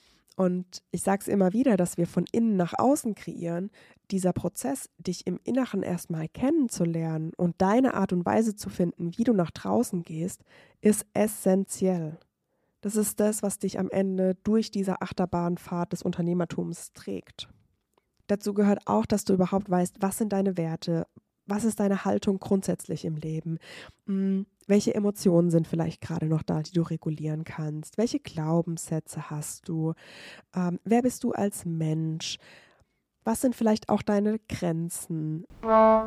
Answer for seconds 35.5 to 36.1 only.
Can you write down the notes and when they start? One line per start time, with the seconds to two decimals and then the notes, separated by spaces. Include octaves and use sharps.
35.65 A3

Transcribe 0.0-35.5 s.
Und ich sage es immer wieder, dass wir von innen nach außen kreieren. Dieser Prozess, dich im Inneren erstmal kennenzulernen und deine Art und Weise zu finden, wie du nach draußen gehst, ist essentiell. Das ist das, was dich am Ende durch diese Achterbahnfahrt des Unternehmertums trägt. Dazu gehört auch, dass du überhaupt weißt, was sind deine Werte, was ist deine Haltung grundsätzlich im Leben? Hm, welche Emotionen sind vielleicht gerade noch da, die du regulieren kannst? Welche Glaubenssätze hast du? Ähm, wer bist du als Mensch? Was sind vielleicht auch deine Grenzen?